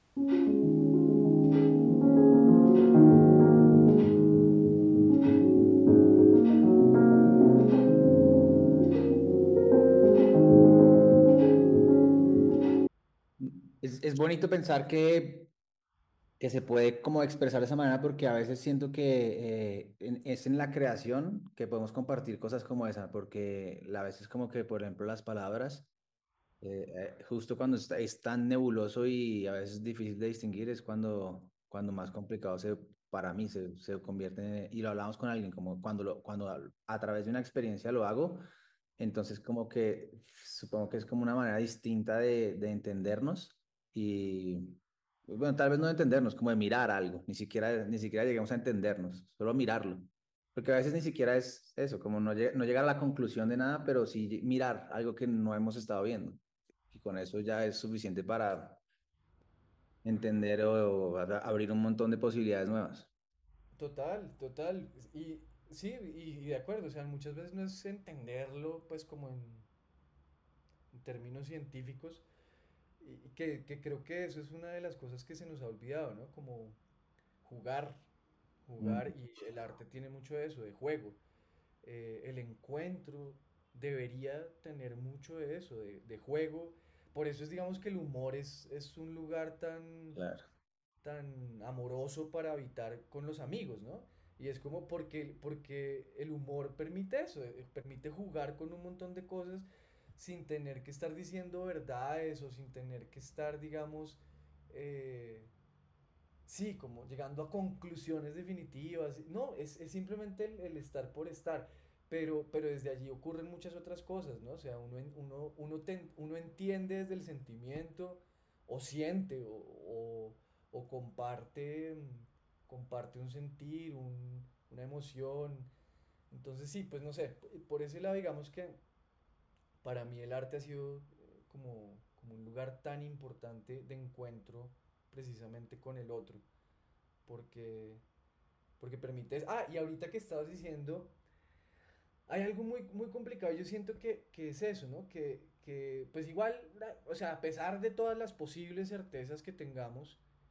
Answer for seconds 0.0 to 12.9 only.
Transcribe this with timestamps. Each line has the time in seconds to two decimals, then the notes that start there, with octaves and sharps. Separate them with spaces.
0.16 C#4
0.31 F4
0.47 G#3
0.62 D#3
0.78 C#4
0.94 F4
1.08 G#3
1.24 D#3
1.39 C#4
1.55 G#4
1.71 A#3
1.86 F3
2.01 C#4
2.16 G#4
2.32 A#3
2.48 F3
2.63 F#3
2.79 A#3
2.94 D#3
3.10 G#2
3.25 F#3
3.39 A#3
3.55 D#3
3.71 G#2
3.86 G#3
4.01 G#2
4.17 D#3
4.32 G#2
4.48 G#3
4.63 G#2
4.79 D#3
4.94 G#2
5.09 C#4
5.25 G#2
5.40 F#3
5.56 G#2
5.72 C#4
5.87 G#2
6.02 F#3
6.18 G#2
6.32 A#3
6.49 D#4
6.63 F#3
6.79 C3
6.94 A#3
7.10 D#4
7.25 F#3
7.41 C3
7.56 G#3
7.72 C4
7.86 D#3
8.02 F#2
8.17 G#3
8.33 C4
8.48 D#3
8.64 F#2
8.80 F4
8.95 A#4
9.10 C4
9.26 F#3
9.41 F4
9.56 A#4
9.72 C4
9.88 F#3
10.03 G#3
10.18 C4
10.34 D#3
10.49 G#2
10.64 G#3
10.79 C4
10.95 D#3
11.11 G#2
11.26 C#4
11.42 G#4
11.57 F#3
11.72 G#2
11.88 C#4
12.03 G#4
12.18 F#3
12.34 G#2
12.49 C#4
12.64 F#4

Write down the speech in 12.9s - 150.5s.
es, es bonito pensar que, que se puede como expresar de esa manera porque a veces siento que eh, es en la creación que podemos compartir cosas como esa, porque a veces como que, por ejemplo, las palabras Eh, eh, justo cuando está, es tan nebuloso y a veces difícil de distinguir es cuando, cuando más complicado se, para mí se, se convierte, en- y lo hablamos con alguien, como cuando, lo, cuando a, a través de una experiencia lo hago, entonces como que supongo que es como una manera distinta de, de entendernos y, bueno, tal vez no de entendernos, como de mirar algo, ni siquiera, ni siquiera llegamos a entendernos, solo mirarlo. Porque a veces ni siquiera es eso, como no, no llegar a la conclusión de nada, pero sí mirar algo que no hemos estado viendo. Y con eso ya es suficiente para entender o, o a- abrir un montón de posibilidades nuevas. total, total. Y sí, y, y de acuerdo, o sea, muchas veces no es entenderlo pues como en, en términos científicos, y que, que creo que eso es una de las cosas que se nos ha olvidado, ¿no? Como jugar, jugar, Mm, y el arte tiene mucho de eso, de juego. Eh, el encuentro debería tener mucho de eso, de, de juego. Por eso es, digamos, que el humor es, es un lugar tan, claro. tan amoroso para habitar con los amigos, ¿no? Y es como porque, porque el humor permite eso, eh, permite jugar con un montón de cosas sin tener que estar diciendo verdades o sin tener que estar, digamos, eh, sí, como llegando a conclusiones definitivas. No, es, es simplemente el, el estar por estar. Pero, pero desde allí ocurren muchas otras cosas, ¿no? O sea, uno, uno, uno, ten- uno entiende desde el sentimiento o siente o, o- o comparte, mm, comparte un sentir, un- una emoción. Entonces sí, pues no sé, por ese lado digamos que para mí el arte ha sido eh, como, como un lugar tan importante de encuentro precisamente con el otro, porque, porque permite... Ah, y ahorita que estabas diciendo, hay algo muy, muy complicado, yo siento que, que es eso, ¿no? Que, que pues igual, o sea, a pesar de todas las posibles certezas que tengamos